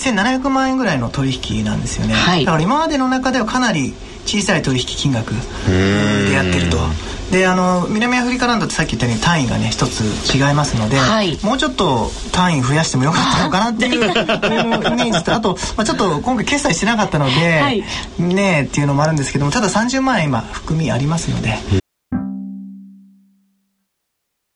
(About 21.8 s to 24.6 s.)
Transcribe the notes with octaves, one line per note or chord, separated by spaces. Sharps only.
G3 C4